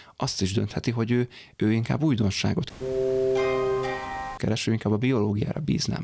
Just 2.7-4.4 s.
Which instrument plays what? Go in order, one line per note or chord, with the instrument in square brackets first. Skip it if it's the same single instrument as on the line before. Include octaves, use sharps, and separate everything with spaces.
[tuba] C3
[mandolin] G4 C5 D#5
C4 D#4 G4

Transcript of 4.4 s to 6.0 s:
keres, ő inkább a biológiára bíznám